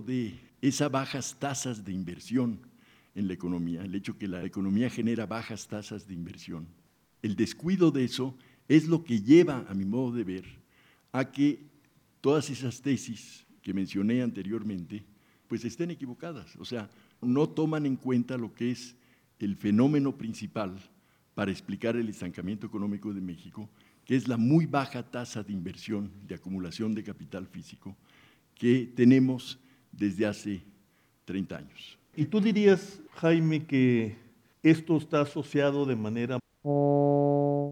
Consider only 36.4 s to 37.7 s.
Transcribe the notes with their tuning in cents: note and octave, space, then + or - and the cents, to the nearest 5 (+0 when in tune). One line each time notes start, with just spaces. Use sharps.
D3 -45